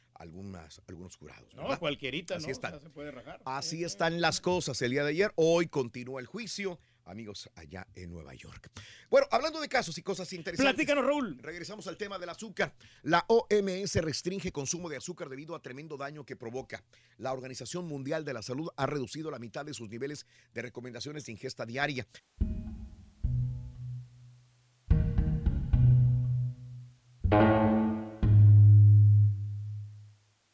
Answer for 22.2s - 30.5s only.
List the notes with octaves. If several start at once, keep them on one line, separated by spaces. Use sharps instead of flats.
G#3
B2
D#3
D#3
C#3
B2
F#2
G#2
A2
G#2